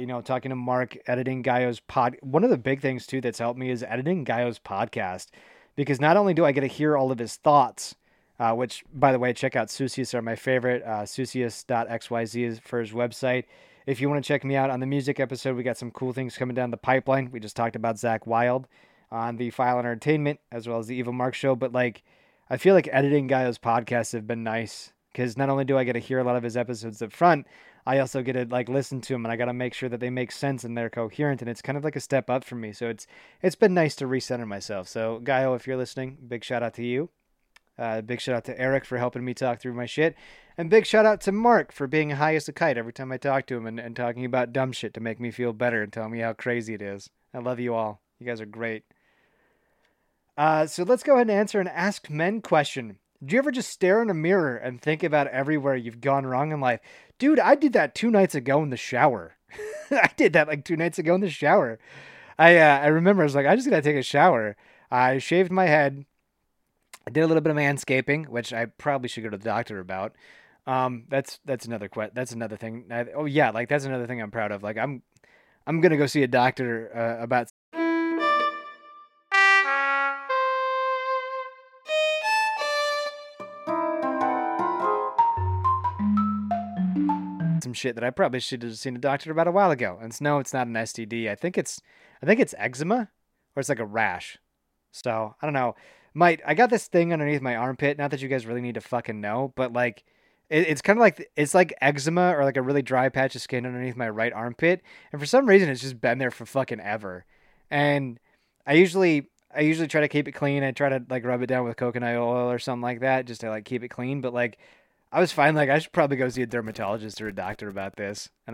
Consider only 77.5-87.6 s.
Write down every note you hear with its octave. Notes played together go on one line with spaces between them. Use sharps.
E4
D5
G4
C#4
C5
D#5
A5
D5
D5
D#4 E4
C4
A4 B4 F#5 G5
F4 A#5 B5
G#4 C5 E5
A#5
F#2
C6
B5
G#3
E6
F5
F#3
D4
A5
E3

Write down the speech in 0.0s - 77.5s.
you know, talking to Mark, editing Gallo's pod. One of the big things too that's helped me is editing Gallo's podcast because not only do I get to hear all of his thoughts, uh, which by the way, check out Sucias are my favorite. Uh, Sucias.xyz is for his website. If you want to check me out on the music episode, we got some cool things coming down the pipeline. We just talked about Zakk Wylde on the File Entertainment as well as the Evil Mark show. But like, I feel like editing Gallo's podcasts have been nice because not only do I get to hear a lot of his episodes up front, I also get to like listen to them and I got to make sure that they make sense and they're coherent and it's kind of like a step up for me. So it's it's been nice to recenter myself. So Gaio, if you're listening, big shout out to you. Uh, big shout out to Eric for helping me talk through my shit. And big shout out to Mark for being high as a kite every time I talk to him and, and talking about dumb shit to make me feel better and telling me how crazy it is. I love you all. You guys are great. Uh, so let's go ahead and answer an Ask Men question. Do you ever just stare in a mirror and think about everywhere you've gone wrong in life? Dude, I did that two nights ago in the shower. I did that like two nights ago in the shower. I uh, I remember I was like, I just gotta take a shower. I shaved my head. I did a little bit of manscaping, which I probably should go to the doctor about. Um, that's that's another que- That's another thing. I, oh yeah, like that's another thing I'm proud of. Like I'm I'm gonna go see a doctor uh, about